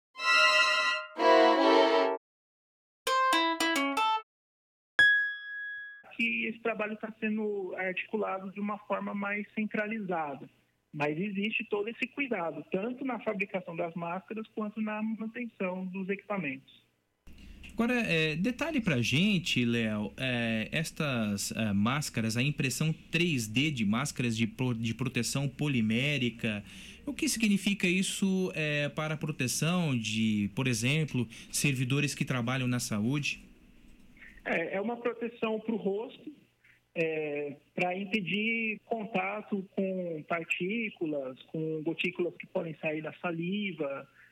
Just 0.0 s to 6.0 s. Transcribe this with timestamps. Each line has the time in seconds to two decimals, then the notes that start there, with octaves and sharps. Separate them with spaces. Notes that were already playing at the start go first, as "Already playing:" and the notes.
0.21 D#5 C6 E6 F6 B6
1.16 A#3 E4 F#4 C5 B5
1.58 C#4 E4 G4 A4 A#4
3.07 C5
3.33 E4
3.60 E4
3.76 C#4
3.97 A4
4.99 G#6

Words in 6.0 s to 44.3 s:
que esse trabalho está sendo articulado de uma forma mais centralizada. Mas existe todo esse cuidado, tanto na fabricação das máscaras quanto na manutenção dos equipamentos. Agora, é, detalhe pra gente, Léo, é, estas é, máscaras, a impressão 3D de máscaras de, pro, de proteção polimérica, o que significa isso é, para a proteção de, por exemplo, servidores que trabalham na saúde? É, é uma proteção para o rosto, é, para impedir contato com partículas, com gotículas que podem sair da saliva,